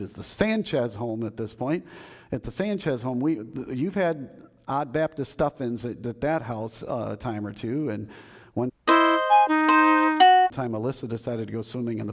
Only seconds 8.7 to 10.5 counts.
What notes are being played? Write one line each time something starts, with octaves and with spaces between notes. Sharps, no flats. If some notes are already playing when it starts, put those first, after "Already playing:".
E4 C5 D#5
G#5
D#4
C5
F#4